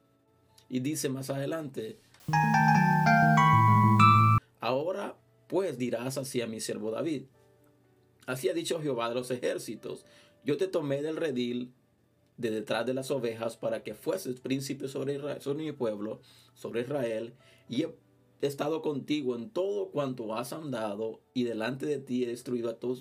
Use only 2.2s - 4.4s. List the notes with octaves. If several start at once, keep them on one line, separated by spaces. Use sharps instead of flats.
D#3 G#5 A#5
A3
G5 A5
D#3
G#5
F#3 G5 A5
D#3
A3 F5 G5
D#3
E3 B5 C#6
A2
G#3
A2
E3 D6 E6
A2